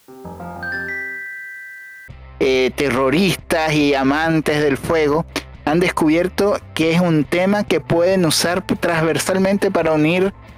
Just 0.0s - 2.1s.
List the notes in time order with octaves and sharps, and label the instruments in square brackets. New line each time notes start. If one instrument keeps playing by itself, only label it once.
[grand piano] C3
F1
F3
F2
[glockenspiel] G6
[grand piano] C3 [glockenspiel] A6
[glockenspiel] B6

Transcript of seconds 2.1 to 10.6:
eh, terroristas y amantes del fuego, han descubierto que es un tema que pueden usar transversalmente para unir